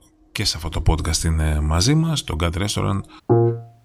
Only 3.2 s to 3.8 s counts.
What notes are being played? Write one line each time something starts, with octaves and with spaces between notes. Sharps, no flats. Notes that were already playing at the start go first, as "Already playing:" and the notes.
A#2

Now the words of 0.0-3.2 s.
και σε αυτό το podcast είναι μαζί μας, το Guts Restaurant,